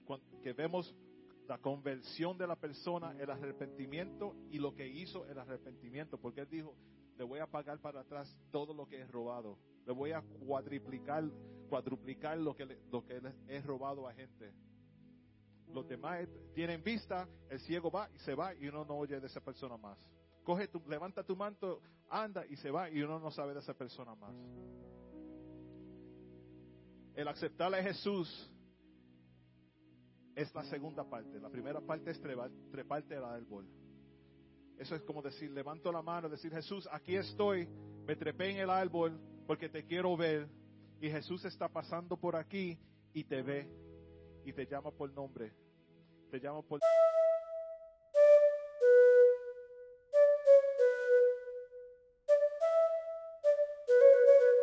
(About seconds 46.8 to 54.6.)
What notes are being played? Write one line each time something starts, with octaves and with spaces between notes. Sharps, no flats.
E5
D5
B4
D5
C#5
B4
D5
E5
D5
B4
C#5
B4
C#5
B4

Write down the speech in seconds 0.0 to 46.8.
que vemos la conversión de la persona, el arrepentimiento y lo que hizo el arrepentimiento, porque él dijo, le voy a pagar para atrás todo lo que he robado, le voy a cuadriplicar, cuadruplicar lo que, le- lo que le he robado a gente. Los demás tienen vista, el ciego va y se va y uno no oye de esa persona más. Coge tu, levanta tu manto, anda y se va y uno no sabe de esa persona más. El aceptar a Jesús es la segunda parte. La primera parte es trepar- treparte al árbol. Eso es como decir, levanto la mano, decir, Jesús, aquí estoy, me trepé en el árbol porque te quiero ver. Y Jesús está pasando por aquí y te ve y te llama por nombre. Te llama por